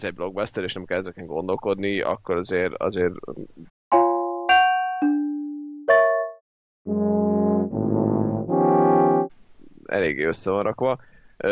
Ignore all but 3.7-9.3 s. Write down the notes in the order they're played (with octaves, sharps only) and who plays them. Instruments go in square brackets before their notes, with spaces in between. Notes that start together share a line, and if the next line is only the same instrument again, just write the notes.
[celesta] F4 C#5 F5 G#5 C6
F#5 C#6 G6 D7 F7
D4
A#4 C#5 E5 C#6 A6
[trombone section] F#2 G#3
G#1 A2
D#3 F3 B3 C#4 G4